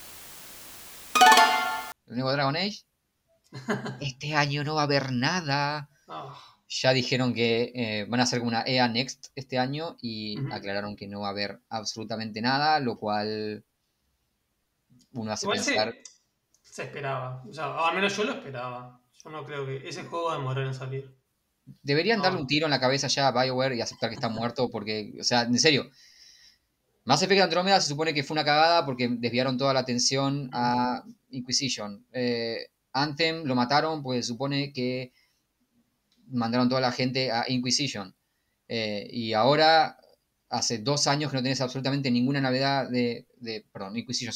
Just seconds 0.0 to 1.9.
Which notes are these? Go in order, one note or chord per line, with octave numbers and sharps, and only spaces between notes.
D#6
F#5
A5
C#6
F5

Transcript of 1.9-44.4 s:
el nuevo Dragon Age? Este año no va a haber nada. Ah, Ya dijeron que eh, van a hacer como una EA Next este año y aclararon que no va a haber absolutamente nada, lo cual uno hace Igual se, pensar. se esperaba. O sea, al menos yo lo esperaba. Yo no creo que. Ese juego va a demorar en salir. Deberían darle un tiro en la cabeza ya a BioWare y aceptar que está muerto porque, o sea, en serio. Mass Effect Andromeda se supone que fue una cagada porque desviaron toda la atención a Inquisition. Eh, Anthem lo mataron porque se supone que mandaron toda la gente a Inquisition. Eh, y ahora, hace dos años que no tenés absolutamente ninguna novedad de, de perdón, Inquisition.